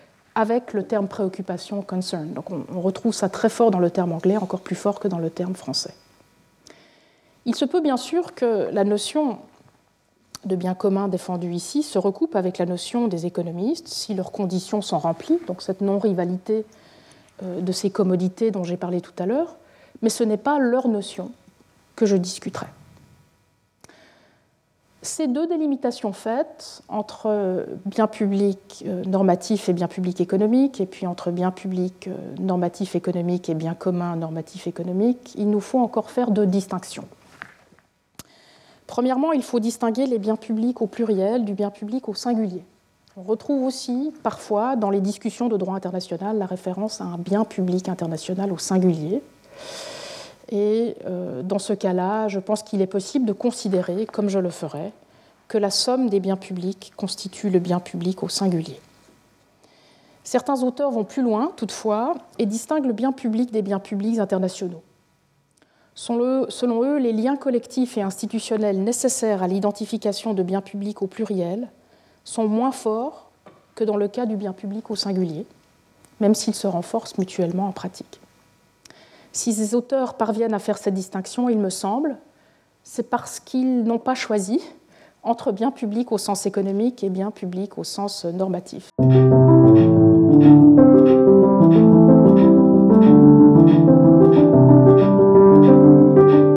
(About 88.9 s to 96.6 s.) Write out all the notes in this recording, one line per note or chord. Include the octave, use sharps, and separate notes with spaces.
C3
G4
C3
E4
A2
E3
A2
A2
D3
D3
D3
C4
G4
G4
G3
G3
E3
A3
E3
C4
G3
E4
C4
G3
A3
D3
D3
D3
E3
E3
C4
E3
G4
D4
C3
D4
G4
G3
G3
G3
D3
C4
D3
D3
G4
D4